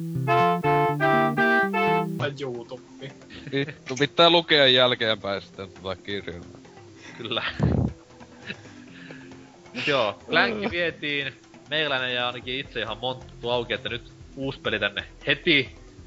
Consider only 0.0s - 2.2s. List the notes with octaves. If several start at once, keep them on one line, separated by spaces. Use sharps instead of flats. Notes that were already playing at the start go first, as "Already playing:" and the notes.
Already playing: E3
C3
F4 A4
F3
D3 F4 A4
D3
E4 G4
A#3
A#3 E4 G4
G3
F4 A4
E3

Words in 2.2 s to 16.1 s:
laita YouTubeen. Vittu, pitää lukea jälkeenpäin sitten tota kirjaa. Kyllä. Joo, Clankki vietiin. Meikäläinen ja ainakin itse ihan monttu auki, että nyt uusi peli tänne heti.